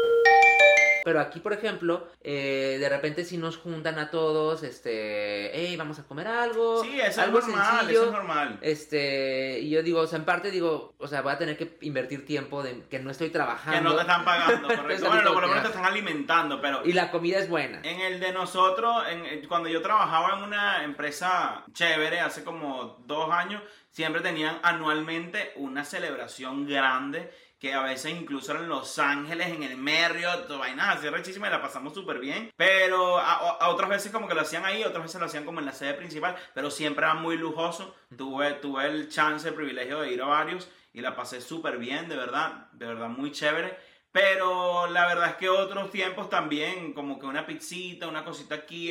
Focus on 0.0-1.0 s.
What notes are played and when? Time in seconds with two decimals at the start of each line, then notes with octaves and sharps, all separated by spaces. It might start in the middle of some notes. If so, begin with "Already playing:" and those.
Already playing: A#4
0.25 G5 A#6
0.42 D7
0.59 D5 D7
0.77 C7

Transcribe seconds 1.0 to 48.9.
Pero aquí, por ejemplo, eh, de repente si nos juntan a todos, este... Hey, vamos a comer algo. Sí, eso algo es normal, sencillo. eso es normal. Este, y yo digo, o sea, en parte digo, o sea, voy a tener que invertir tiempo de que no estoy trabajando. Que no te están pagando, correcto. Bueno, por lo menos te están alimentando, pero Y la comida es buena. en el de nosotros, en- cuando yo trabajaba en una empresa chévere hace como dos años, siempre tenían anualmente una celebración grande que a veces incluso era en Los Ángeles, en el Marriott, vainas así rechísimas y la pasamos súper bien. Pero a, a otras veces como que lo hacían ahí, otras veces lo hacían como en la sede principal, pero siempre era muy lujoso. Tuve, tuve el chance, el privilegio de ir a varios y la pasé súper bien, de verdad, de verdad muy chévere. Pero la verdad es que otros tiempos también, como que una pizzita, una cosita aquí,